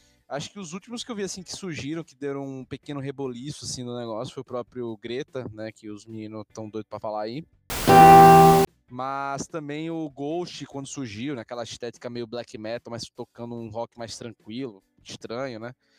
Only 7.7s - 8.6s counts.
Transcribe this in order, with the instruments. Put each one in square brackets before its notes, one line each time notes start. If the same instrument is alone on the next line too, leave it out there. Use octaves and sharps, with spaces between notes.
[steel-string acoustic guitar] E2 G4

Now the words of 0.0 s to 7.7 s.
Acho que os últimos que eu vi, assim, que surgiram, que deram um pequeno reboliço, assim, no negócio, foi o próprio Greta, né? Que os meninos estão doidos pra falar aí.